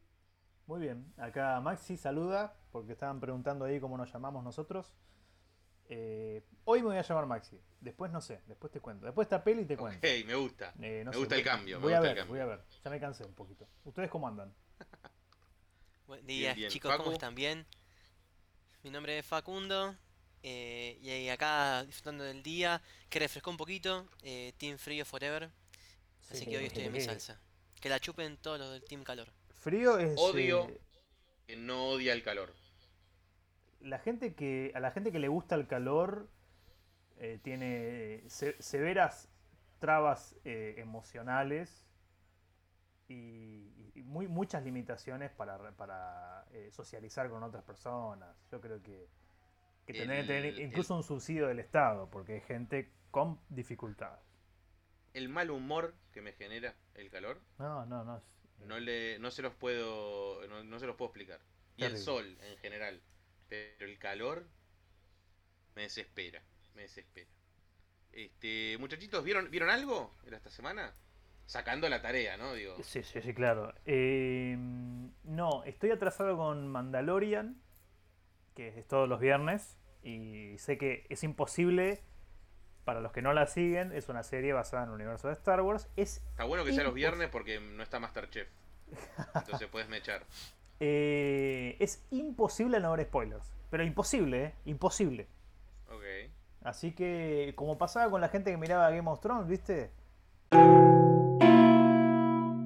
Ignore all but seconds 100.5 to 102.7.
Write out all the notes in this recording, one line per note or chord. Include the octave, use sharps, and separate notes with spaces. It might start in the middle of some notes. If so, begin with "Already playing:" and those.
C3 E3 F#4 G#5
A#3 E4 F4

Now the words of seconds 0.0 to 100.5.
Muy bien, acá Maxi saluda porque estaban preguntando ahí cómo nos llamamos nosotros. Eh, hoy me voy a llamar Maxi, después no sé, después te cuento. Después esta peli te cuento. Ok, me gusta. Eh, no me sé, gusta el voy- cambio. me Voy a gusta ver, el cambio. voy a ver. Ya me cansé un poquito. ¿Ustedes cómo andan? Buen día, bien. chicos, Facu. ¿cómo están? ¿Bien? Mi nombre es Facundo eh, y ahí acá disfrutando del día, que refrescó un poquito, eh, Team Frío Forever, así Sí. que hoy estoy en mi salsa. Que la chupen todos los del Team Calor. Frío es. Odio. eh, Que no odia el calor. la gente que. A la gente que le gusta el calor eh, tiene se- severas trabas eh, emocionales y, y muy, muchas limitaciones para, para eh, socializar con otras personas. Yo creo que, que tener El- incluso un subsidio del Estado, porque hay gente con dificultades. El mal humor que me genera el calor, No, no, no. no, le, no se los puedo no, no se los puedo explicar. Y el sol en general. Pero el calor me desespera. Me desespera. Este, muchachitos, ¿vieron, ¿vieron algo en esta semana? Sacando la tarea, ¿no? Digo. Sí, sí, sí, claro. Eh, no, estoy atrasado con Mandalorian, que es todos los viernes, y sé que es imposible, para los que no la siguen, es una serie basada en el universo de Star Wars. Es, Está bueno que sea los viernes porque no está Masterchef. Entonces puedes mechar. eh, es imposible no ver spoilers, pero imposible, ¿eh? Imposible. Ok. Así que, como pasaba con la gente que miraba Game of Thrones, ¿viste?